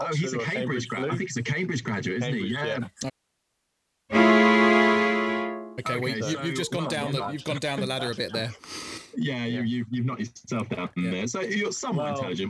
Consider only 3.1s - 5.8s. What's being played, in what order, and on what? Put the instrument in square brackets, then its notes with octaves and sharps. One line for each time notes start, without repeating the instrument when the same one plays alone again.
[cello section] A3 E4 F4 G#4 C#5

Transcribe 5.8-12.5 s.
Okay, well, you, so- you've just gone well, down the you've gone down the ladder a bit there. Yeah, you, you've you've knocked yourself down there. So you're somewhat Well- intelligent.